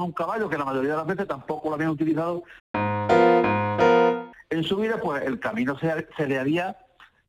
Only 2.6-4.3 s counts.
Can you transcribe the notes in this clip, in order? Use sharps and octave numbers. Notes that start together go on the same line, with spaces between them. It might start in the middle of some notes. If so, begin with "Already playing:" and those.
G#2
F3 B3 F4 A#4
G#2
F3 B3 F4 A#4